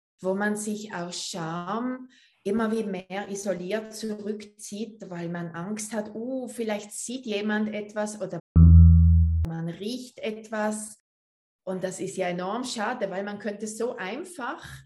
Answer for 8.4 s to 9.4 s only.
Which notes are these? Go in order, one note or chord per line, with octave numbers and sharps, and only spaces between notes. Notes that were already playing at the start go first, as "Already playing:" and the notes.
E2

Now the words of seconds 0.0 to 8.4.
wo man sich aus Scham immer wie mehr isoliert zurückzieht, weil man Angst hat, uh, vielleicht sieht jemand etwas oder